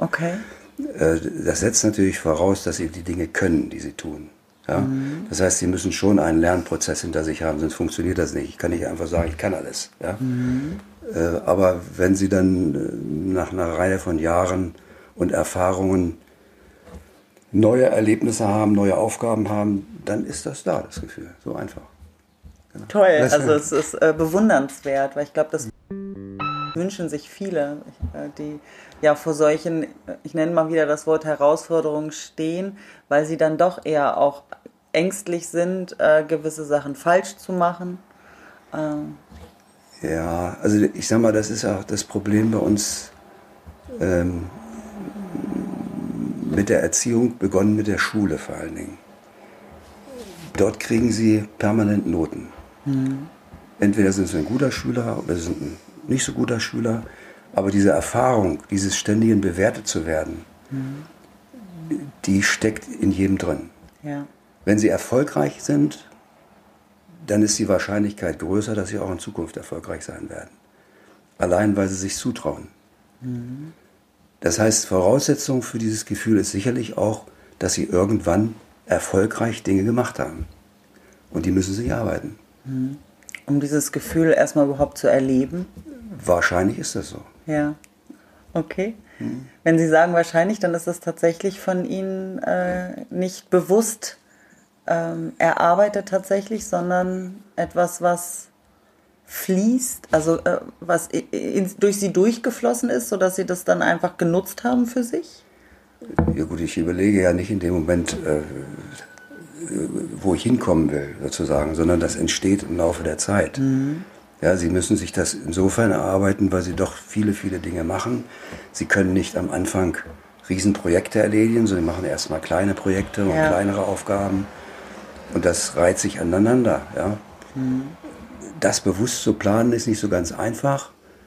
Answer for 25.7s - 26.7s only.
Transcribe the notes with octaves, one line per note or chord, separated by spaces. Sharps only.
G3
G2
D3 E6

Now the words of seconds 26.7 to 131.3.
wünschen sich viele, die ja vor solchen, ich nenne mal wieder das Wort Herausforderungen stehen, weil sie dann doch eher auch ängstlich sind, äh, gewisse Sachen falsch zu machen. Ähm. Ja, also ich sag mal, das ist auch das Problem bei uns ähm, mit der Erziehung, begonnen mit der Schule vor allen Dingen. Dort kriegen sie permanent Noten. Mhm. Entweder sind sie ein guter Schüler oder sie sind ein nicht so guter Schüler. Aber diese Erfahrung, dieses ständigen bewertet zu werden, mhm. die steckt in jedem drin. Ja. Wenn sie erfolgreich sind, dann ist die Wahrscheinlichkeit größer, dass sie auch in Zukunft erfolgreich sein werden. Allein weil sie sich zutrauen. Mhm. Das heißt, Voraussetzung für dieses Gefühl ist sicherlich auch, dass sie irgendwann erfolgreich Dinge gemacht haben. Und die müssen sich arbeiten. Mhm. Um dieses Gefühl erstmal überhaupt zu erleben? Wahrscheinlich ist das so. Ja. Okay. Mhm. Wenn Sie sagen wahrscheinlich, dann ist das tatsächlich von Ihnen äh, nicht bewusst ähm, erarbeitet tatsächlich, sondern etwas, was fließt, also äh, was in, durch Sie durchgeflossen ist, sodass Sie das dann einfach genutzt haben für sich? Ja gut, ich überlege ja nicht in dem Moment, äh, wo ich hinkommen will, sozusagen, sondern das entsteht im Laufe der Zeit. Mhm. Ja, Sie müssen sich das insofern erarbeiten, weil Sie doch viele, viele Dinge machen. Sie können nicht am Anfang Riesenprojekte erledigen, sondern machen erstmal kleine Projekte und ja. kleinere Aufgaben. Und das reiht sich aneinander. Ja. Mhm. Das bewusst zu planen ist nicht so ganz einfach.